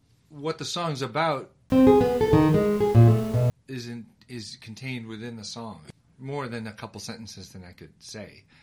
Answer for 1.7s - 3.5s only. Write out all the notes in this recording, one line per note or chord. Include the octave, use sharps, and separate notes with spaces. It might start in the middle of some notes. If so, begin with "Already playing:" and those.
C4
G#4
B3
A4
D#3
G#3
G#4
A#2
A3
B2